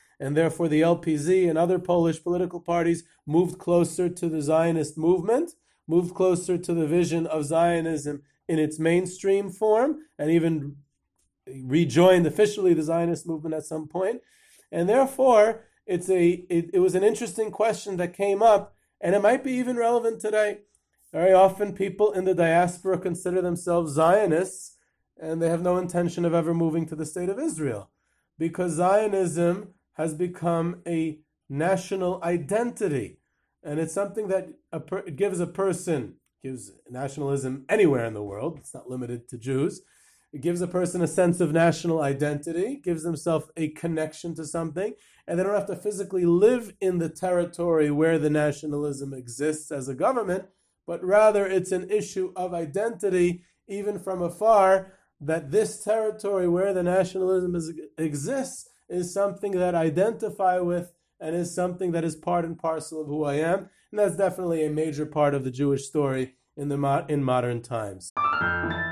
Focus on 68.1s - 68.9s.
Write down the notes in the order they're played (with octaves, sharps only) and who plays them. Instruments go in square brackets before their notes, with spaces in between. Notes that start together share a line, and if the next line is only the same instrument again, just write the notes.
[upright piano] D6
E6
F6
F2 G6
E3
A6